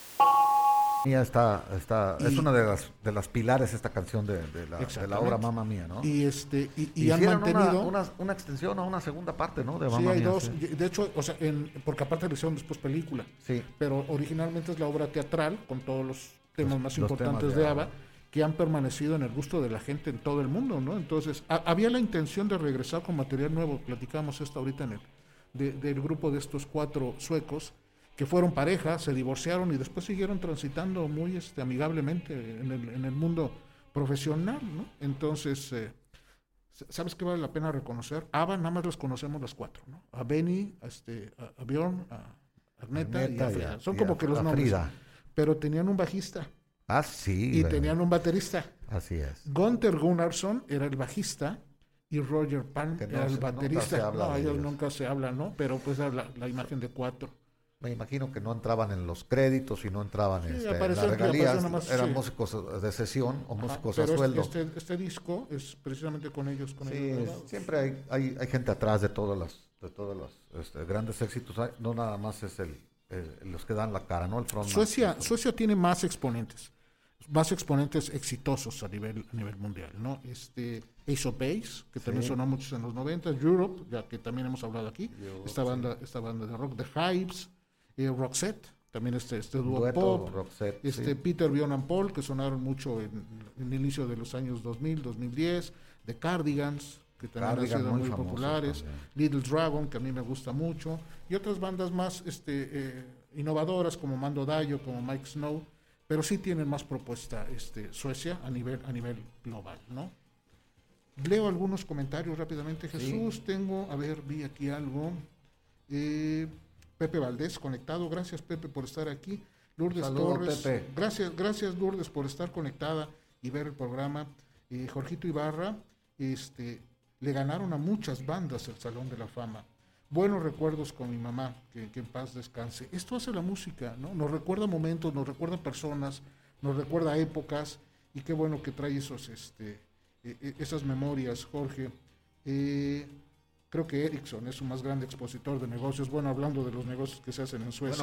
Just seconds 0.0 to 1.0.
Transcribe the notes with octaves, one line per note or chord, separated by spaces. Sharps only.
G#5 C#6